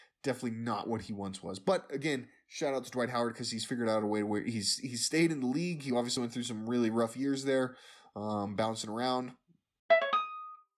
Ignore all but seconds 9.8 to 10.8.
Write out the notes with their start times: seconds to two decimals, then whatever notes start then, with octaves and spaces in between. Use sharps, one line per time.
9.90 E5
10.02 C#5
10.13 D#6